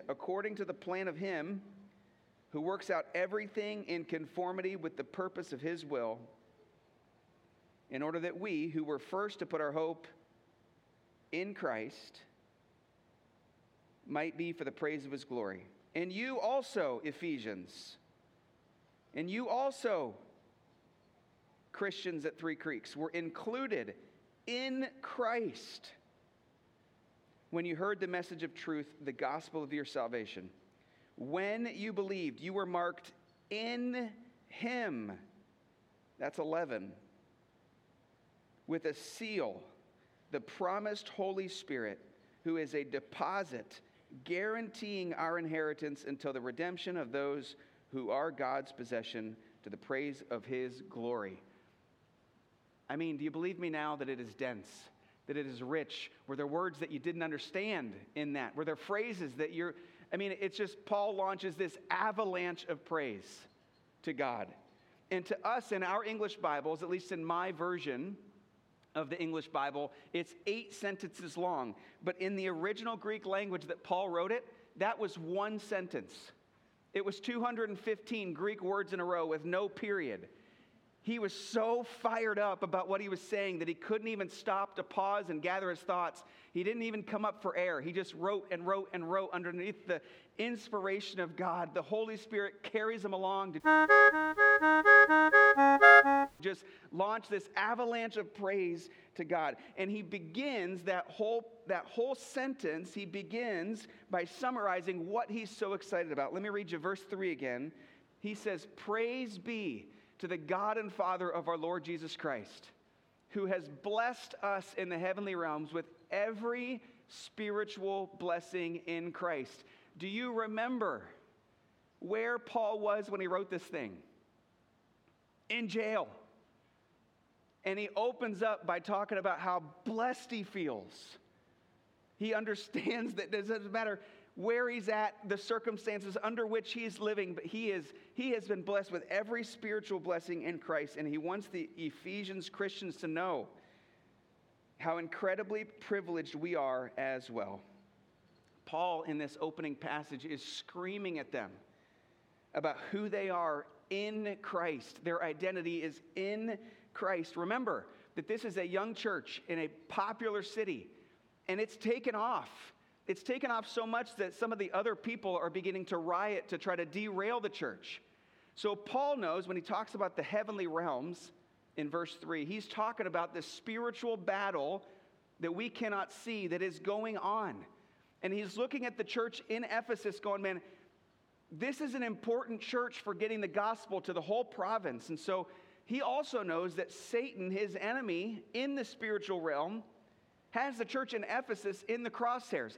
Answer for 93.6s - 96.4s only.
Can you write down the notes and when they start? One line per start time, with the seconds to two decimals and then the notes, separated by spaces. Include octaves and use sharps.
93.65 D#4
93.89 G#4 C#5
94.12 D#4
94.37 G#4 C#5
94.61 D#4
94.85 G#4 C#5
95.09 D#4
95.32 G#4 C#5
95.57 C#4
95.80 G#4 C#5 F5
96.04 C#4